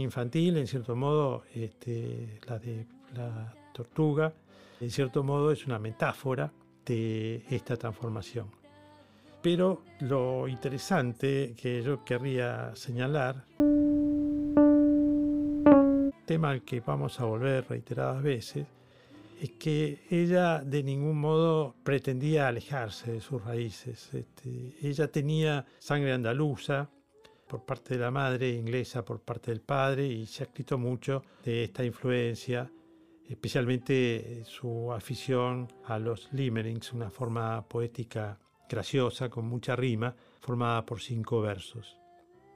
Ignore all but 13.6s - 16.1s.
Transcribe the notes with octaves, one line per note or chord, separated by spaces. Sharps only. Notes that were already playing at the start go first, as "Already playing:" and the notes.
Already playing: D4
D4
D4
C#4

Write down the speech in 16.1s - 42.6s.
tema al que vamos a volver reiteradas veces, es que ella de ningún modo pretendía alejarse de sus raíces. Este, ella tenía sangre andaluza por parte de la madre, inglesa por parte del padre, y se ha escrito mucho de esta influencia, especialmente su afición a los limerings, una forma poética graciosa, con mucha rima, formada por cinco versos.